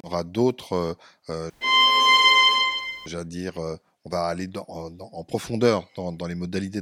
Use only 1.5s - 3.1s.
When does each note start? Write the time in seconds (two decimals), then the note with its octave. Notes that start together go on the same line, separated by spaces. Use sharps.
1.64 C6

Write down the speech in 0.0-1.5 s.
aura d'autres, euh, euh,